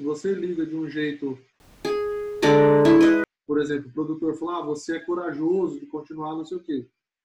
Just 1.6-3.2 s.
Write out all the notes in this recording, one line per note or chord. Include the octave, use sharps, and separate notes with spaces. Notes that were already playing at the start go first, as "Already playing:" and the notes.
G#4
D3 G#3 D5 A#5
E4
B4 D#5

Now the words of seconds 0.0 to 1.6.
você lida de um jeito,